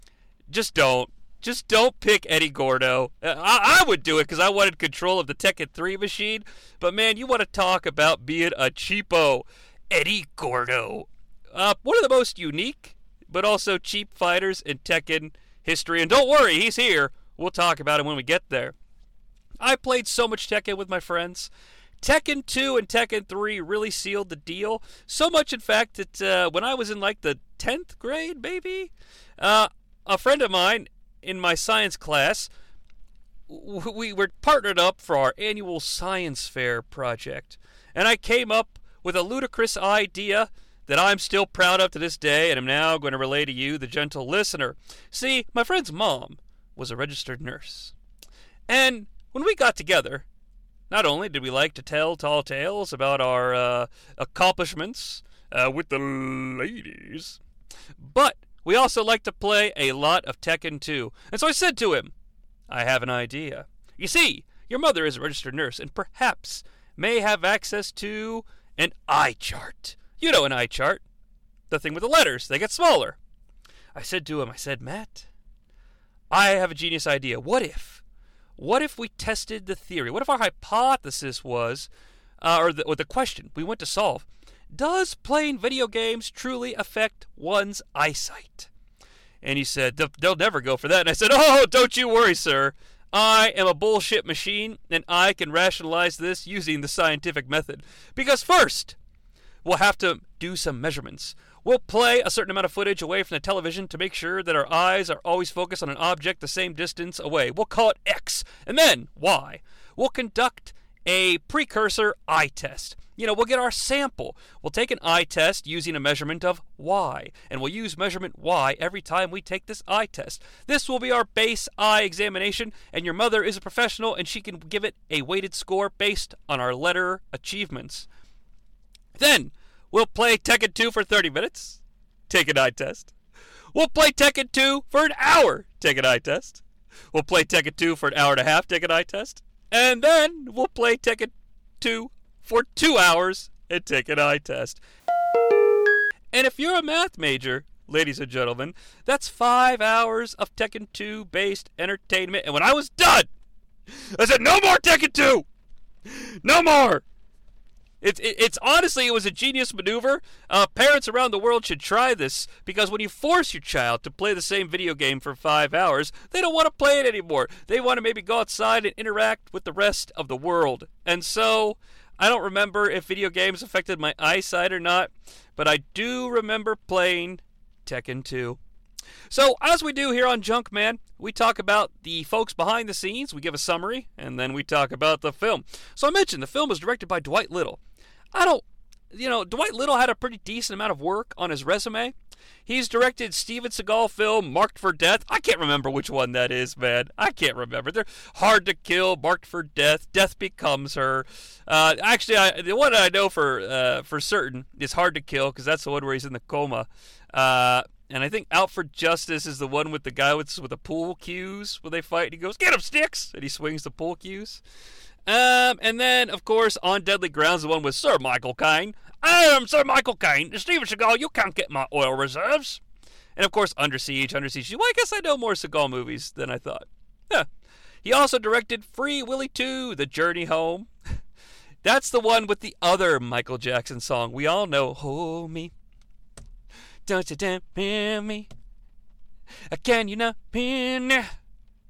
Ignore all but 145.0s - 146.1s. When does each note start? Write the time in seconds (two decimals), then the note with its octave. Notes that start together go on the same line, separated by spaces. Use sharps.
145.08 F5
145.35 A#4
145.51 G#4
145.86 G#6